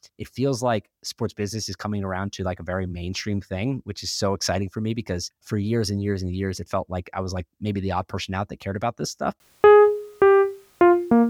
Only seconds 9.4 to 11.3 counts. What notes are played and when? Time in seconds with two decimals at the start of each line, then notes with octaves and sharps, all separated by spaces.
9.64 G#4
10.22 G4
10.81 F4
11.11 A#3